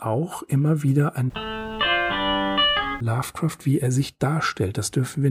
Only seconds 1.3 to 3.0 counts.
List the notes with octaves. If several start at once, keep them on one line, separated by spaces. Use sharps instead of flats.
A3
F4 C5 D5
G3 D4 B4 D5
D5
C#4 G#4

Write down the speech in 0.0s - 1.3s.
auch immer wieder ein